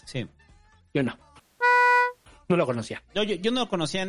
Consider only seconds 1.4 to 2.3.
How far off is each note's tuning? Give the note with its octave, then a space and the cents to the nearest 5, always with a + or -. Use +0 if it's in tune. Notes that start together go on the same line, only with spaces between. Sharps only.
B4 -10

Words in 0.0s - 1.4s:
Sí. Yo no.